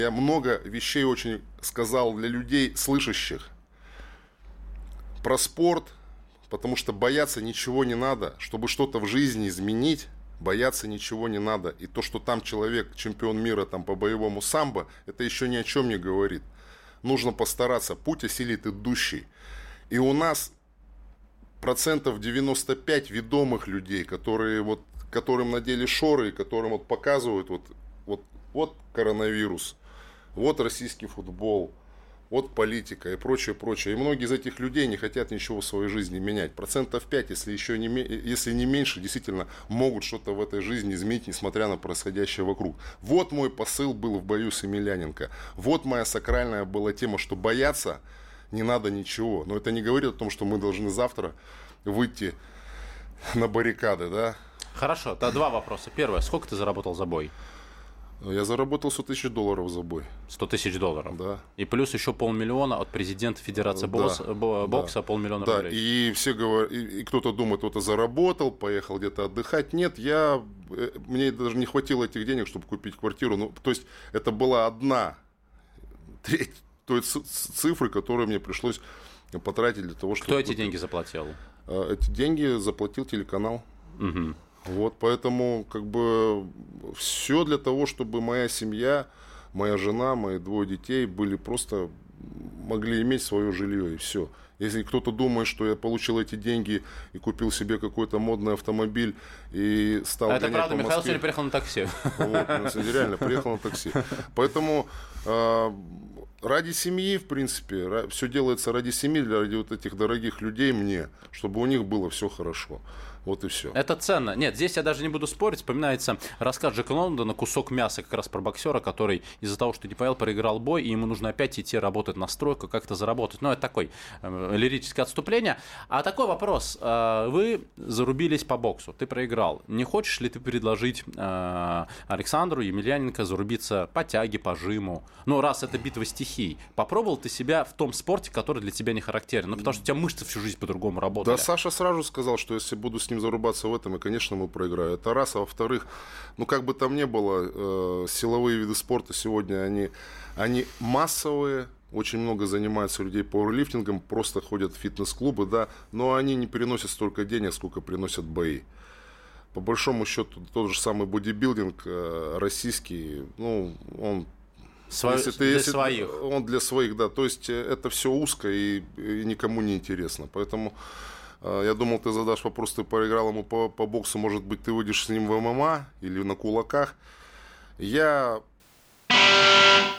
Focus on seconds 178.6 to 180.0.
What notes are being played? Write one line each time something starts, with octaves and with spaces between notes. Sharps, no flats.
G3 B3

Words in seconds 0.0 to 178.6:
Я много вещей очень сказал для людей, слышащих. Про спорт, потому что бояться ничего не надо. Чтобы что-то в жизни изменить, бояться ничего не надо. И то, что там человек, чемпион мира там, по боевому самбо, это еще ни о чем не говорит. Нужно постараться, путь осилит идущий. И у нас процентов 95 ведомых людей, которые вот, которым надели шоры, которым вот показывают вот, вот, вот коронавирус, вот российский футбол, от политика и прочее, прочее. И многие из этих людей не хотят ничего в своей жизни менять. Процентов 5, если, еще не, если не меньше, действительно могут что-то в этой жизни изменить, несмотря на происходящее вокруг. Вот мой посыл был в бою с Емельяненко. Вот моя сакральная была тема, что бояться не надо ничего. Но это не говорит о том, что мы должны завтра выйти на баррикады, да? Хорошо, то два вопроса. Первое, сколько ты заработал за бой? Я заработал 100 тысяч долларов за бой. 100 тысяч долларов? Да. И плюс еще полмиллиона от президента Федерации бокс, да, бокса, да. полмиллиона да. рублей. И все говорят, и, и кто-то думает, кто-то заработал, поехал где-то отдыхать. Нет, я, э, мне даже не хватило этих денег, чтобы купить квартиру. Ну, то есть это была одна треть той цифры, которую мне пришлось потратить для того, чтобы... Кто эти деньги заплатил? А, эти деньги заплатил телеканал. Угу. Вот, поэтому как бы все для того, чтобы моя семья, моя жена, мои двое детей были просто могли иметь свое жилье и все. Если кто-то думает, что я получил эти деньги и купил себе какой-то модный автомобиль и стал а это правда, Михаил сегодня приехал на такси. Вот, реально, приехал на такси. Поэтому э, ради семьи, в принципе, все делается ради семьи, ради вот этих дорогих людей мне, чтобы у них было все хорошо. Вот и все. Это ценно. Нет, здесь я даже не буду спорить. Вспоминается рассказ Джека Лондона «Кусок мяса» как раз про боксера, который из-за того, что не поел, проиграл бой, и ему нужно опять идти работать на стройку, как-то заработать. Ну, это такой э, лирическое отступление. А такой вопрос. Э, вы зарубились по боксу, ты проиграл. Не хочешь ли ты предложить э, Александру Емельяненко зарубиться по тяге, по жиму? Ну, раз это битва стихий. Попробовал ты себя в том спорте, который для тебя не характерен? Ну, потому что у тебя мышцы всю жизнь по-другому работали. Да, Саша сразу сказал, что если буду с ним зарубаться в этом, и, конечно, мы проиграю. Это раз. А во-вторых, ну, как бы там ни было, э, силовые виды спорта сегодня, они, они массовые, очень много занимаются людей пауэрлифтингом, просто ходят в фитнес-клубы, да, но они не приносят столько денег, сколько приносят бои. По большому счету, тот же самый бодибилдинг э, российский, ну, он Сво... если ты, для если своих. Он для своих, да. То есть э, это все узко и, и никому не интересно. Поэтому я думал, ты задашь вопрос, ты проиграл ему по, по боксу, может быть, ты выйдешь с ним в ММА или на кулаках. Я